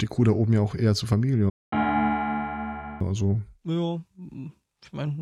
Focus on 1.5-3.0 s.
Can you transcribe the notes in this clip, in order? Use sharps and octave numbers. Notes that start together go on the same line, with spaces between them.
D2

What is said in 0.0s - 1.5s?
die Kuh da oben ja auch eher zur Familie,